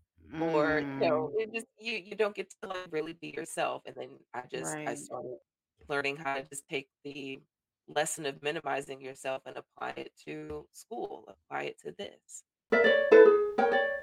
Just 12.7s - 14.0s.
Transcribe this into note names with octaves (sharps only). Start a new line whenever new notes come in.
A#4 D5 E5
C#5 D5
E4 A4 B4
G#4
A#4 C#5 G5
C#5 D5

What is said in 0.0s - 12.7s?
Or, you know, mm. it just you you don't get to like really be yourself. And then I just I started learning how to just take the lesson of minimizing yourself and apply it to school, apply it to this.